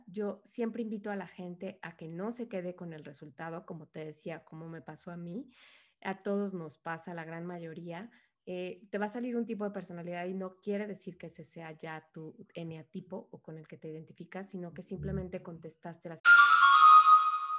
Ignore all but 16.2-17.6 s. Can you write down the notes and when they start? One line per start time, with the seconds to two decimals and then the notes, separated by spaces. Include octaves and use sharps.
16.26 F6
16.37 D6
16.49 E6
16.61 C#6
16.72 D#6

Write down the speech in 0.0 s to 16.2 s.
Yo siempre invito a la gente a que no se quede con el resultado, como te decía, como me pasó a mí. A todos nos pasa, la gran mayoría eh, te va a salir un tipo de personalidad y no quiere decir que ese sea ya tu eneatipo o con el que te identificas, sino que simplemente contestaste las